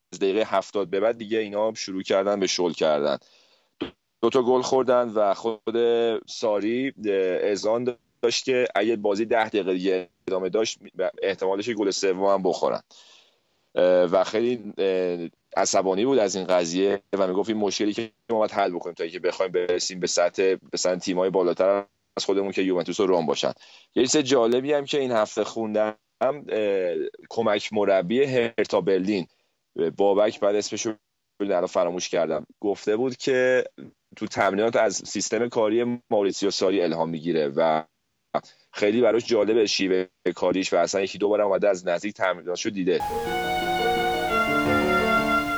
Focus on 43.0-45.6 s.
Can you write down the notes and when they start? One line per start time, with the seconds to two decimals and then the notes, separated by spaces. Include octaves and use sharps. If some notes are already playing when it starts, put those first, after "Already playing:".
Already playing: G#5
43.10 A#3
43.27 F3 F#5
43.44 D#4
43.62 F3
43.79 A#3
43.96 F3
44.14 D#4
44.30 A3 F5
44.48 D3
44.65 D2
44.81 F#3
44.99 A3
45.16 D3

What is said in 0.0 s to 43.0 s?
دقیقه هفتاد به بعد دیگه اینا شروع کردن به شل کردن. دو تا گل خوردن و خود ساری ازان داشت که اگه بازی ده دقیقه دیگه ادامه داشت احتمالش گل سوم هم بخورن. و خیلی عصبانی بود از این قضیه و می‌گفت این مشکلی که ما باید حل بکنیم تا اینکه بخوایم برسیم به سطح مثلا تیم‌های بالاتر از خودمون که یوونتوس و روم باشن. یه چیز جالبی هم که این هفته خوندم کمک مربی هرتا برلین. بابک بعد اسمشو رو فراموش کردم. گفته بود که تو تمرینات از سیستم کاری ماریسیو ساری الهام می‌گیره و خیلی براش جالب شیوه کاریش و اصلا یکی دو بار اومده از نزدیک تمریناتشو دیده